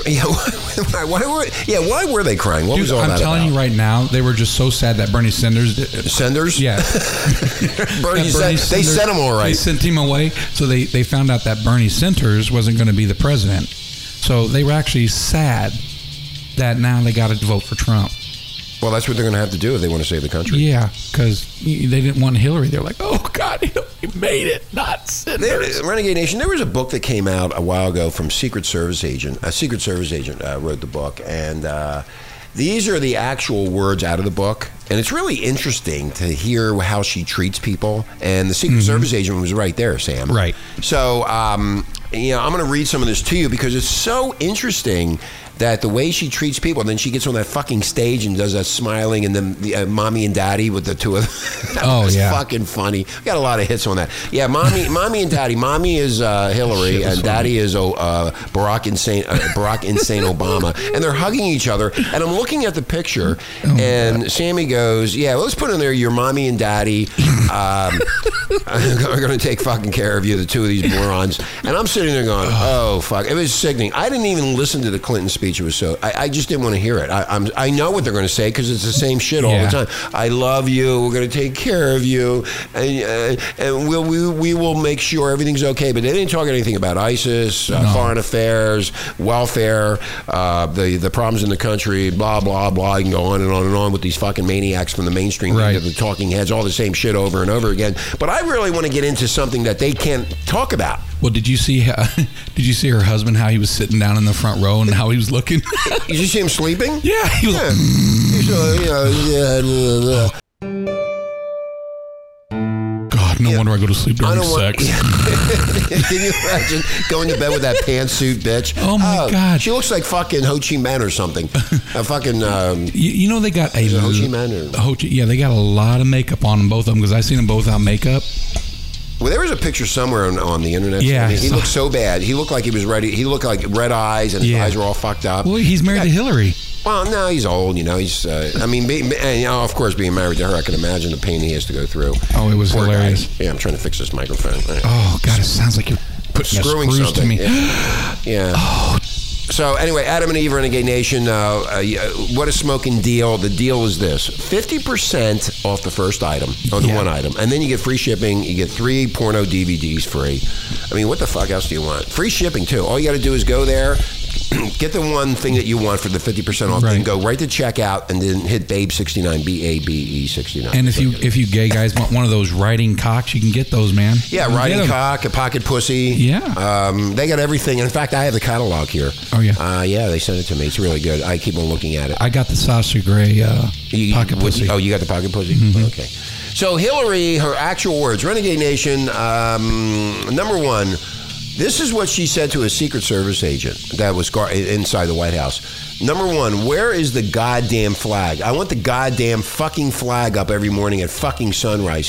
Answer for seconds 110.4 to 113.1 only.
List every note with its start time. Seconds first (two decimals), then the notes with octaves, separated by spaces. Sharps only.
110.62 G3
110.87 D5
112.51 A2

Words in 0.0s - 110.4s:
Yeah, why, why were? Yeah, why were they crying? What Dude, was all I'm that telling about? you right now, they were just so sad that Bernie Sanders. Senders? Yeah, Bernie that sent, they sent him all They sent him away, so they they found out that Bernie Sanders wasn't going to be the president. So they were actually sad that now they got to vote for Trump. Well, that's what they're going to have to do if they want to save the country. Yeah, because they didn't want Hillary. They're like, oh God, he made it, not There, Sanders. Renegade Nation. There was a book that came out a while ago from Secret Service agent. A Secret Service agent uh, wrote the book, and uh, these are the actual words out of the book. And it's really interesting to hear how she treats people. And the Secret Service agent was right there, Sam. Mm-hmm. Right. So, um, you know, I'm going to read some of this to you because it's so interesting that the way she treats people, and then she gets on that fucking stage and does that smiling, and then the uh, mommy and daddy with the two of them. that Oh, was yeah. fucking funny. We got a lot of hits on that. Yeah, mommy, mommy and daddy. Mommy is uh, Hillary, and daddy is oh, uh, Barack insane, uh, Barack insane Obama, and they're hugging each other. And I'm looking at the picture, Oh, and Sammy goes, "Yeah, let's put in there your mommy and daddy um, are going to take fucking care of you, the two of these morons." And I'm sitting there going, "Oh fuck!" It was sickening. I didn't even listen to the Clinton speech. It was so I, I just didn't want to hear it. I, I'm I know what they're going to say because it's the same shit all Yeah. the time. I love you. We're going to take care of you, and, uh, and we'll, we we will make sure everything's okay. But they didn't talk anything about ISIS, uh, foreign affairs, welfare, uh, the the problems in the country, blah blah blah. You can go on and on and on with these fucking maniacs from the mainstream Right. media, the talking heads, all the same shit over and over again. But I really want to get into something that they can't talk about. Well, did you see? Uh, did you see her husband? How he was sitting down in the front row and how he was looking? Did you see him sleeping? yeah, he was. Yeah. Like, He's, you know, yeah, blah, blah.